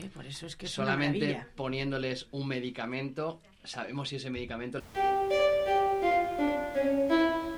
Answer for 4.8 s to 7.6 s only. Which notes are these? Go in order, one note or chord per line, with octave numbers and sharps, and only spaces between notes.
G4
D5
G4
F4
D4
C#4
E4